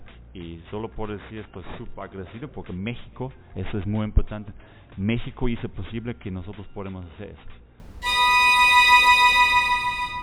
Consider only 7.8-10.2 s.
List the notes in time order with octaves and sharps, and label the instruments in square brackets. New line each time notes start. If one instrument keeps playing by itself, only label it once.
[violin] B5 D#6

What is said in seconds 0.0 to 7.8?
y solo puedo decir estoy súper agradecido porque México, eso es muy importante, México hizo posible que nosotros podamos hacer eso.